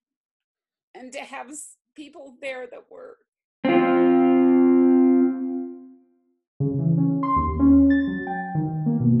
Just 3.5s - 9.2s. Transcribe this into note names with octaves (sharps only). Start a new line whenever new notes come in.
C4 F4
C#3
E3
C#4
C6
D#2
C#4
A6
F#3
G5
D#3
A#3
B2